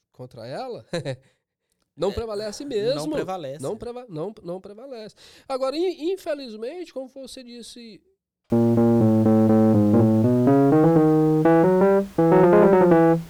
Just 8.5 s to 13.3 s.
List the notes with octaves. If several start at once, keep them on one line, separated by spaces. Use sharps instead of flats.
A#2
A#2
A2
A2
A2
G#2
A#2
A2
B2
C#3
D#3
E3
D#3
E3
F#3
G3
E3
F#3
F3
G#3
G3
F#3
F3
E3